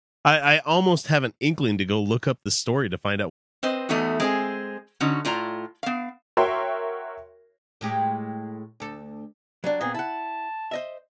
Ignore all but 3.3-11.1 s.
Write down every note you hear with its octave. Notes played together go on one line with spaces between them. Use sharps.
C4 B4 C5 D#5
E2 A3 B3 D#4 F#4
G#3 C4 G#4
D3 C#4 D#4 F#4
A2 F4 D5 A#5
B3 F5
F#4 A#4 C#5 E5 G5 C6
A2 G#3 G4
D2 A4
F#3 G3 D4
A#2 B3 C4 G#4
E4 F#5 A5
C5 D#5 E5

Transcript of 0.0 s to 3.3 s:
I, I almost have an inkling to go look up the story to find out